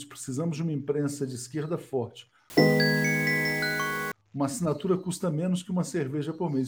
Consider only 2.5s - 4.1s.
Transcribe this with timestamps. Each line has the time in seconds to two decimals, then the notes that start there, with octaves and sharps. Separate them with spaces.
2.57 D#3 G#3 B3 D#4 B4 B6
2.80 G#6
3.04 C#7
3.27 B6
3.45 B6
3.62 F#6
3.80 C#6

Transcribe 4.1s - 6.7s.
Uma assinatura custa menos que uma cerveja por mês.